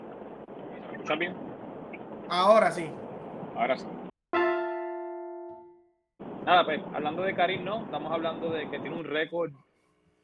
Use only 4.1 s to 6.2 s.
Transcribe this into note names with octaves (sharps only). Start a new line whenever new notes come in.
F4 E5 F5 A5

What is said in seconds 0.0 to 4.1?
¿Escucha bien? Ahora sí. Ahora sí.